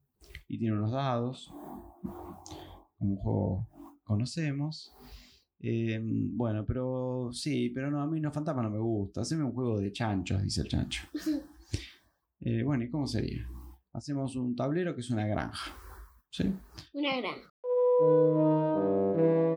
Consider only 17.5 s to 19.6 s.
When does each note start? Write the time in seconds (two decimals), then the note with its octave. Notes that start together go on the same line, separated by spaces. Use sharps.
17.65 B4
18.00 D#3
18.36 D#4
18.74 G2
19.14 C#3 E3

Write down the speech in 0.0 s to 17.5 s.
Y tienen unos dados, como un juego conocemos. Eh, bueno, pero sí, pero no, a mí los fantasmas no me gusta. Haceme un juego de chanchos, dice el chancho. Eh, bueno, ¿y cómo sería? Hacemos un tablero que es una granja. ¿Sí? Una granja.